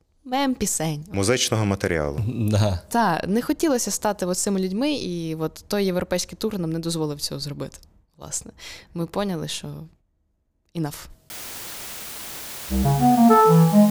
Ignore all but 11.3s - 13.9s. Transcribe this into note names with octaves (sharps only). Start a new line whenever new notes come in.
C2
C#3
B3
A#3
A4
E3
G#3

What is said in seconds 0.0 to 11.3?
мем пісень. Музичного матеріалу. Да. Так, не хотілося стати от цими людьми, і от той європейський тур нам не дозволив цього зробити. Власне, ми поняли, що enough.